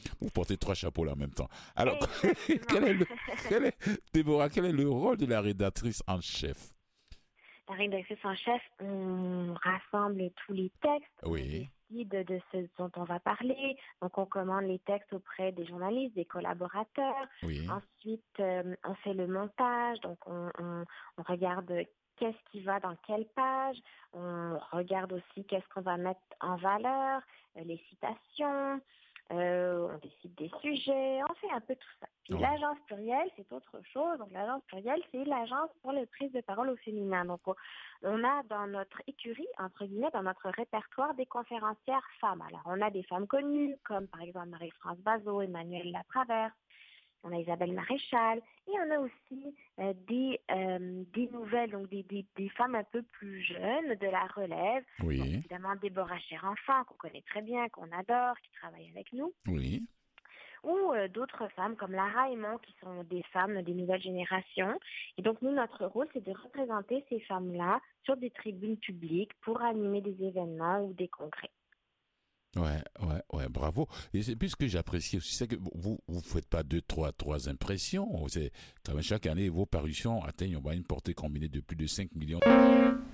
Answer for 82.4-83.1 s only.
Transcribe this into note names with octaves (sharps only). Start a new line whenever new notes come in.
A#3 C4 C#5